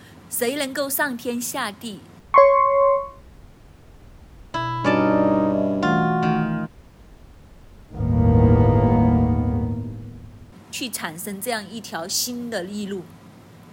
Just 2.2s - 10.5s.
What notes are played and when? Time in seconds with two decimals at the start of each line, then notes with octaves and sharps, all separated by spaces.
2.34 C#5 C6 C#6
4.54 B2 E4
4.84 G2 C#4 D#4 F#4 D5 A5 F6
5.51 D#5 E5
5.83 E3 A3 F4 F#4
6.23 D#3 A3
7.92 G1 D#2 A2 D#3 A#3 B3